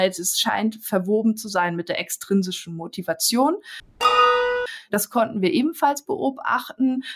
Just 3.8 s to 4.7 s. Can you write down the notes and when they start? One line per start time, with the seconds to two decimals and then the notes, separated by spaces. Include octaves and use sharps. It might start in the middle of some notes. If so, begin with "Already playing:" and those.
4.01 B4 A#5 D6 D#6